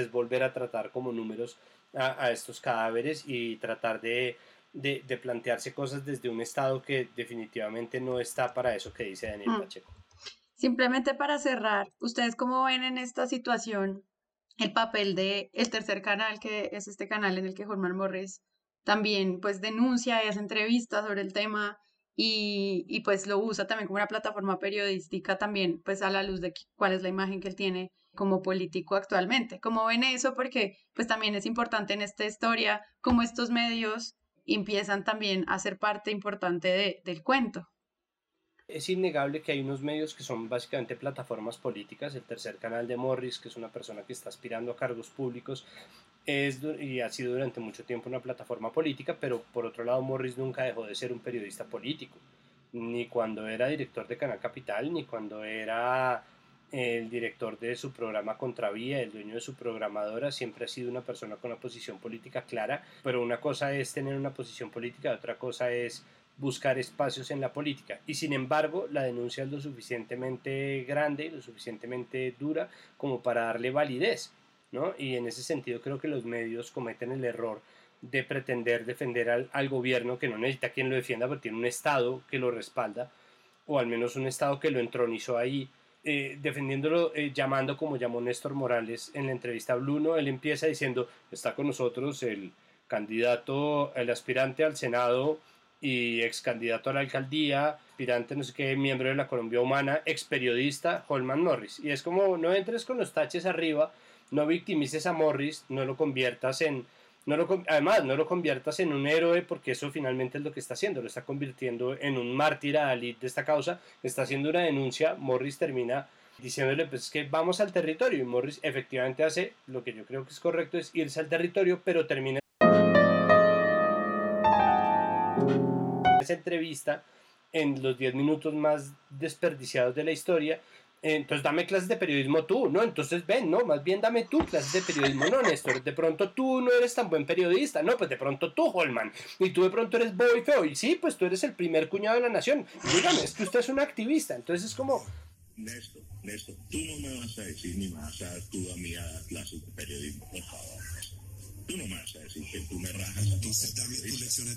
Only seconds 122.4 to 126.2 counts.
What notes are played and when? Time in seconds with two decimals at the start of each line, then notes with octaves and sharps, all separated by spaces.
122.61 G#2 F3 A3 C4 D#5
122.95 D5
123.29 D#5
124.44 A5
124.52 G#5
124.59 G5
124.67 F#5
125.36 C3 F3 G#3 C#4
126.05 F#5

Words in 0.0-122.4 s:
es volver a tratar como números a, estos cadáveres y tratar de, de, plantearse cosas desde un estado que definitivamente no está para eso que dice Daniel mm. Pacheco. Simplemente para cerrar, ¿ustedes cómo ven en esta situación el papel de el tercer canal, que es este canal en el que Jorman Morris también pues denuncia y hace entrevistas sobre el tema y, y, pues lo usa también como una plataforma periodística también pues a la luz de cuál es la imagen que él tiene como político actualmente. ¿Cómo ven eso? Porque pues también es importante en esta historia cómo estos medios empiezan también a ser parte importante de, del cuento. Es innegable que hay unos medios que son básicamente plataformas políticas. El tercer canal de Morris, que es una persona que está aspirando a cargos públicos, es y ha sido durante mucho tiempo una plataforma política, pero por otro lado Morris nunca dejó de ser un periodista político, ni cuando era director de Canal Capital, ni cuando era el director de su programa Contravía, el dueño de su programadora, siempre ha sido una persona con una posición política clara, pero una cosa es tener una posición política, otra cosa es buscar espacios en la política. Y sin embargo, la denuncia es lo suficientemente grande, lo suficientemente dura como para darle validez. ¿no? Y en ese sentido creo que los medios cometen el error de pretender defender al, gobierno que no necesita quien lo defienda, pero tiene un Estado que lo respalda, o al menos un Estado que lo entronizó ahí, eh, defendiéndolo, eh, llamando como llamó Néstor Morales en la entrevista a Bluno, él empieza diciendo, está con nosotros el candidato, el aspirante al Senado y ex candidato a la alcaldía, aspirante no sé qué, miembro de la Colombia Humana, ex periodista, Holman Morris. Y es como, no entres con los taches arriba, no victimices a Morris, no lo conviertas en... No lo, además, no lo conviertas en un héroe porque eso finalmente es lo que está haciendo, lo está convirtiendo en un mártir a de esta causa, está haciendo una denuncia, Morris termina diciéndole pues que vamos al territorio y Morris efectivamente hace lo que yo creo que es correcto es irse al territorio pero termina